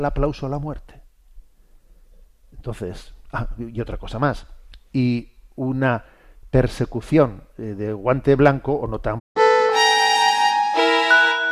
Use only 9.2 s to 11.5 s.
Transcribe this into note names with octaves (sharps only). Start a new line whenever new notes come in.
A4 B4
G5 G#5 A#5
E4 A#4
F#6